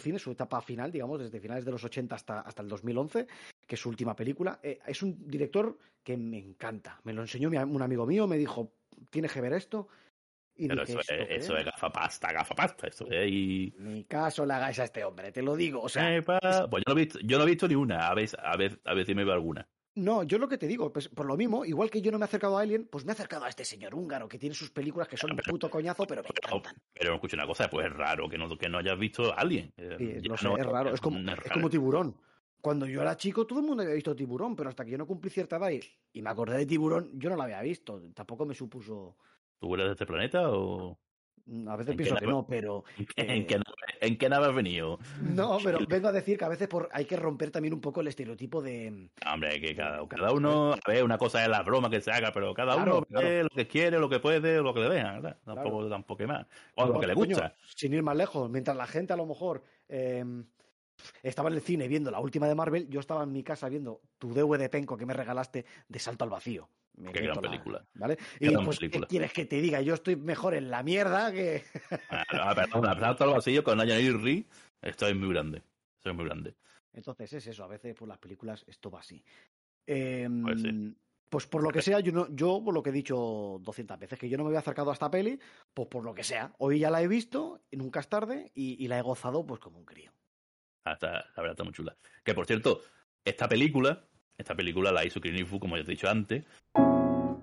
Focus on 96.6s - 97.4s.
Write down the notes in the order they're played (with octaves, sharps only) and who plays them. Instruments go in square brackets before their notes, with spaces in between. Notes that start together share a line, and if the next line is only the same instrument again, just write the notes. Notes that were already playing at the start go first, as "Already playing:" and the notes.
[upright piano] F2 B2 C#4 E4 E5 G#5